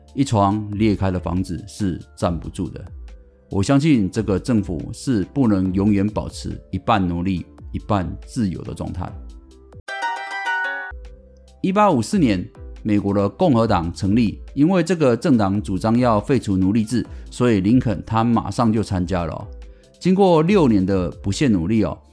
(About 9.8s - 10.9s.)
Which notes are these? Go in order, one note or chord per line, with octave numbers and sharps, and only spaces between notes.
G4 E5 G5
F#5 A#5
G4
E5 G5
G4 G5 B5
G4 F#5 A#5
C#4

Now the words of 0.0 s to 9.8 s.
：“一床裂开的房子是站不住的。”我相信这个政府是不能永远保持一半奴隶、一半自由的状态。